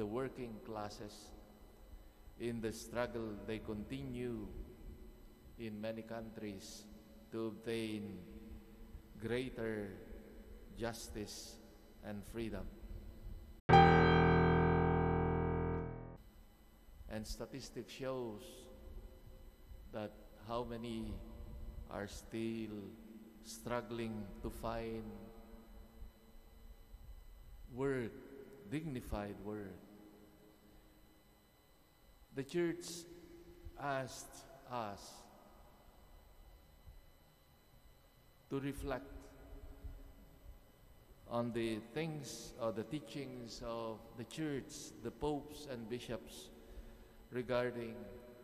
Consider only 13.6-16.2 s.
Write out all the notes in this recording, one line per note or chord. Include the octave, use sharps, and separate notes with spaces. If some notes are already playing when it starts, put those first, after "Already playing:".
E1 G5